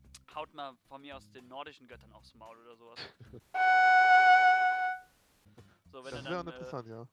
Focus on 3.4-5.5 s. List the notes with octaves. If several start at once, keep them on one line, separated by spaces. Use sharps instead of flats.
F#5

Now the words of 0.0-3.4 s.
Haut mal von mir aus den nordischen Göttern aufs Maul oder sowas.